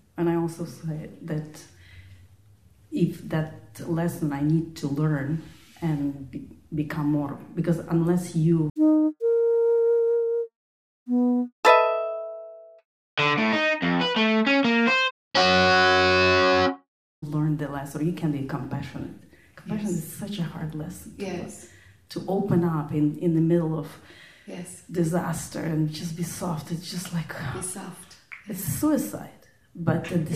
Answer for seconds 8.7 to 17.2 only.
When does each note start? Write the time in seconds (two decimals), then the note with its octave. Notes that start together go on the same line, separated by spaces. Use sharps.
8.78 D#4
9.22 A#4
11.08 B3
11.65 A4 B4 D#5 E5
13.19 D3
13.38 A2
13.53 D#4
13.83 F2
14.01 B4
14.17 A3
14.47 C#4
14.64 A#3
14.87 C5
15.35 C#4 F#4